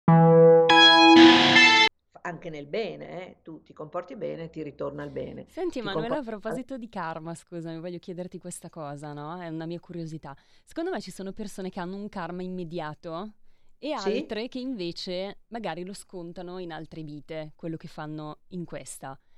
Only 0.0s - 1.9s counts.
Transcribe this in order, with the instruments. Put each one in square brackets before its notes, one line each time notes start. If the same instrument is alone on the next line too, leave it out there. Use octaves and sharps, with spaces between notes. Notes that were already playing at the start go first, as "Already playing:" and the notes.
[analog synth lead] E3
[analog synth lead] E4 [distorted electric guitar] G#5
[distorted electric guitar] F3 B3
[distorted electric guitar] A4 A5 [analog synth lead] C7